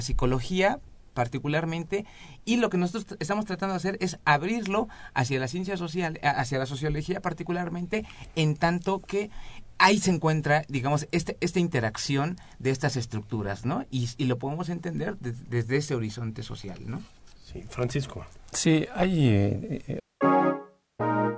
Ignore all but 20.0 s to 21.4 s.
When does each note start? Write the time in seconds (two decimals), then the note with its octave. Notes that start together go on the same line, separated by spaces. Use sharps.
20.21 D#3 F#3 C#4 G#4 C#5
20.99 A#2 G#3 D#4 A#4